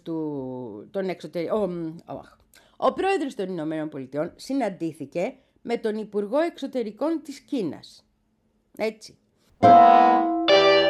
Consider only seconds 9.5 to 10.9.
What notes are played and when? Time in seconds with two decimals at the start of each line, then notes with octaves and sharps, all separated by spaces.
9.63 G#3 A#3 B3 E4 C5 F5
10.49 E2 E4 G4 D5